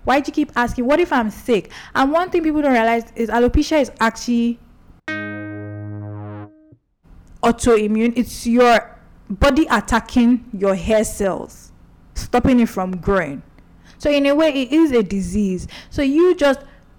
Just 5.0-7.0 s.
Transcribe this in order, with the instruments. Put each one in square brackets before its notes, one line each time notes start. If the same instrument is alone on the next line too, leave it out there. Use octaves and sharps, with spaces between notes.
[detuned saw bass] G#2 [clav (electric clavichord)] D#4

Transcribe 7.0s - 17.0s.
autoimmune. It's your body attacking your hair cells, stopping it from growing. So in a way, it is a disease. So you just